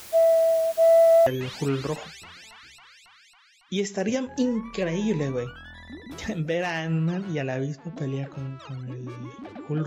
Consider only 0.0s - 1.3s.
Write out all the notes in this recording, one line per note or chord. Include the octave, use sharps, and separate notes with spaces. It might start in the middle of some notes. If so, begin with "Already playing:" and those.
E5
E5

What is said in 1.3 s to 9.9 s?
el Hulk rojo. Y estaría increíble, güey, ver a Ant-Man y a la pelear con, el Hulk